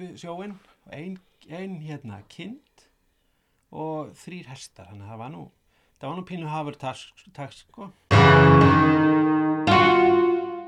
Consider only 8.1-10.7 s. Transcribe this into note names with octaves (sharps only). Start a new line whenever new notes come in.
F#2 C#3 E3
D#3
F4 F#4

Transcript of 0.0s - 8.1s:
við sjóin einn ein, hérna kind og þrýr hestar. Þannig að það var nú það var nú pínu hafur takk sko